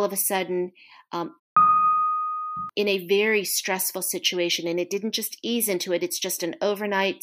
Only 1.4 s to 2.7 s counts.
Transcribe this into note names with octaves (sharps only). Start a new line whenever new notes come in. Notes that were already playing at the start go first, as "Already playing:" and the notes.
D#6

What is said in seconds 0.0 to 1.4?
of a sudden um,